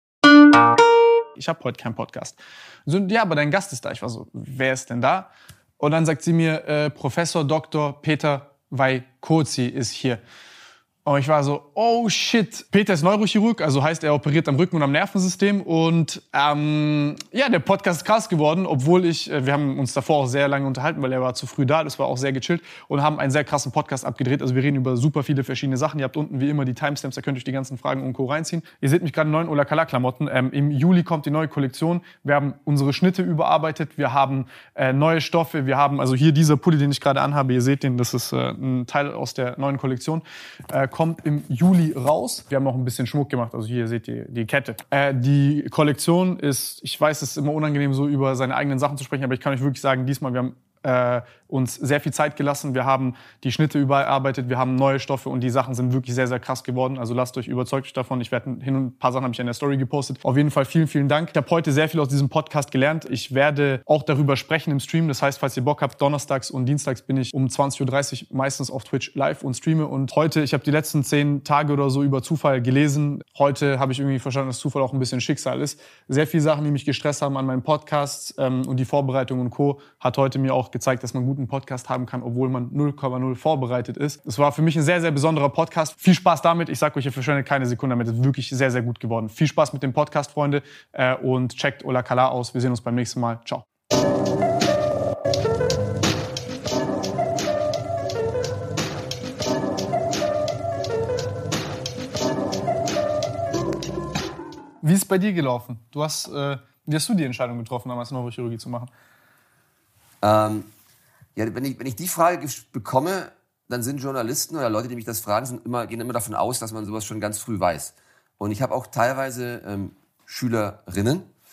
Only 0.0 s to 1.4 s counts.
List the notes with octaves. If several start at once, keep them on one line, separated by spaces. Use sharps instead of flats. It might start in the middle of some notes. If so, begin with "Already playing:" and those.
D4
A#2
A#4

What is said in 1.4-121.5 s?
Ich habe heute keinen Podcast. So, ja, aber dein Gast ist da. Ich war so, wer ist denn da? Und dann sagt sie mir, äh, Professor Dr. Peter Weikozi ist hier. Und ich war so, oh shit. Peter ist Neurochirurg, also heißt, er operiert am Rücken und am Nervensystem. Und ähm, ja, der Podcast ist krass geworden, obwohl ich, äh, wir haben uns davor auch sehr lange unterhalten, weil er war zu früh da, das war auch sehr gechillt und haben einen sehr krassen Podcast abgedreht. Also wir reden über super viele verschiedene Sachen. Ihr habt unten wie immer die Timestamps, da könnt ihr euch die ganzen Fragen und Co. reinziehen. Ihr seht mich gerade in neuen Ola Kala Klamotten. Ähm, Im Juli kommt die neue Kollektion. Wir haben unsere Schnitte überarbeitet, wir haben äh, neue Stoffe, wir haben, also hier dieser Pulli, den ich gerade anhabe, ihr seht den, das ist äh, ein Teil aus der neuen Kollektion. Äh, kommt im Juli raus. Wir haben noch ein bisschen Schmuck gemacht. Also hier seht ihr die Kette. Äh, die Kollektion ist, ich weiß, es ist immer unangenehm, so über seine eigenen Sachen zu sprechen, aber ich kann euch wirklich sagen, diesmal, wir haben äh, uns sehr viel Zeit gelassen. Wir haben die Schnitte überarbeitet, wir haben neue Stoffe und die Sachen sind wirklich sehr, sehr krass geworden. Also lasst euch überzeugt davon. Ich werde hin und ein paar Sachen habe ich in der Story gepostet. Auf jeden Fall vielen, vielen Dank. Ich habe heute sehr viel aus diesem Podcast gelernt. Ich werde auch darüber sprechen im Stream. Das heißt, falls ihr Bock habt, donnerstags und dienstags bin ich um 20.30 Uhr meistens auf Twitch live und streame. Und heute, ich habe die letzten zehn Tage oder so über Zufall gelesen. Heute habe ich irgendwie verstanden, dass Zufall auch ein bisschen Schicksal ist. Sehr viele Sachen, die mich gestresst haben an meinem Podcast ähm, und die Vorbereitung und Co. hat heute mir auch gezeigt, dass man guten Podcast haben kann, obwohl man 0,0 vorbereitet ist. Das war für mich ein sehr, sehr besonderer Podcast. Viel Spaß damit. Ich sage euch, ihr verschwendet keine Sekunde damit. Es ist wirklich sehr, sehr gut geworden. Viel Spaß mit dem Podcast, Freunde. Äh, und checkt Ola Kala aus. Wir sehen uns beim nächsten Mal. Ciao. Wie ist es bei dir gelaufen? Du hast, äh, wie hast du die Entscheidung getroffen, damals Neurochirurgie zu machen? Ähm, ja, wenn ich, wenn ich die Frage bekomme, dann sind Journalisten oder Leute, die mich das fragen, sind immer, gehen immer davon aus, dass man sowas schon ganz früh weiß. Und ich habe auch teilweise ähm, Schülerinnen,